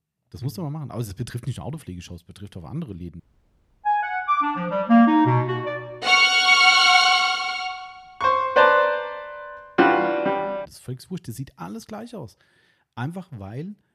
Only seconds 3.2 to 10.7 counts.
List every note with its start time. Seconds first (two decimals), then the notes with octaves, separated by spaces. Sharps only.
3.86 G#5
4.03 F#5
4.28 D6
4.42 D4
4.57 F3
4.71 G3
4.89 A#3
5.07 D#4
5.26 B2
5.48 F#4
5.66 D5
6.02 F#5 C#6 F6
8.21 C5 C#6
8.56 B4 C5 D5 A5 A#5 C6
9.78 E3 G3 D4 F4 F#4
10.26 G3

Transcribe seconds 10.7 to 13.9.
Das ist völlig wurscht. Das sieht alles gleich aus. Einfach weil